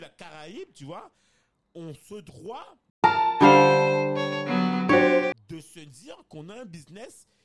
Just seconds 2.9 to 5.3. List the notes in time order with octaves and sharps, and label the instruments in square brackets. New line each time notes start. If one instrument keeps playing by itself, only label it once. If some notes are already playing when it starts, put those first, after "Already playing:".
[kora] A#4 [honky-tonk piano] A5
[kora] D3 G3 F5 [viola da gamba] C5
[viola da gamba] C#5
F#3 B3
[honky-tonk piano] D4 C5 [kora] F#4 C#5 [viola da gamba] G4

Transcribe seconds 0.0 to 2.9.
la Caraïbe, tu vois, on se droit